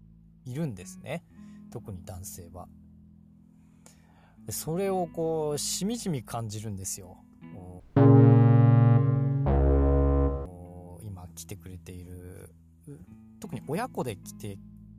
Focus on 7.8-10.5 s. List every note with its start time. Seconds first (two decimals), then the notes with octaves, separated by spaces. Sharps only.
7.96 A#2 C#3
9.46 C#2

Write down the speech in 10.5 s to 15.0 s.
今来てくれている特に親子で来て